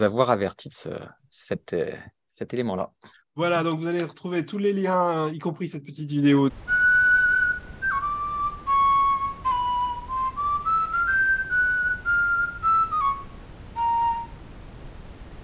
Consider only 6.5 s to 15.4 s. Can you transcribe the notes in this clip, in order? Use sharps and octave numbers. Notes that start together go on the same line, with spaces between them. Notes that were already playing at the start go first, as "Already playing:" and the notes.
F#6
G6
C#6
D6
C#6
C6
B5
C6
D6
E6
F6
G6
F#6
F6
E6
D#6
C#6
A#5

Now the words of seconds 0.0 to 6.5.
avoir averti de ce, cet, cet élément-là. Voilà, donc vous allez retrouver tous les liens, y compris cette petite vidéo